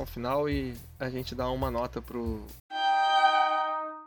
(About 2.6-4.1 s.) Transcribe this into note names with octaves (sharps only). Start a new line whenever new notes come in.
D#4 G5